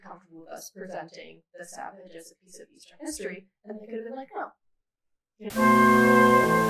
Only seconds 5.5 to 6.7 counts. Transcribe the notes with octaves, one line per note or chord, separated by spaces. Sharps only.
B2 A3 C5
A2 E3 A3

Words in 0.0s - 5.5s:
comfortable with us presenting the Savage as a piece of Eastern history? And they could have been like, no. You